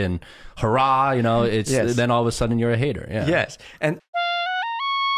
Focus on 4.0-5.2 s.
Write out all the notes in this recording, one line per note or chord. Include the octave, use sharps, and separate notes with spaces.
F5
F#5
A#5
C#6